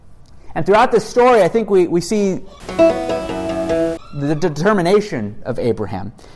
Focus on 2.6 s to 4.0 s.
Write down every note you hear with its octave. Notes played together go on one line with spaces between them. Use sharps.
F#3
E4
B3
F#2 E4
F#2
F#2
E3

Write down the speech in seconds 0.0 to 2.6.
And throughout this story, I think we, we see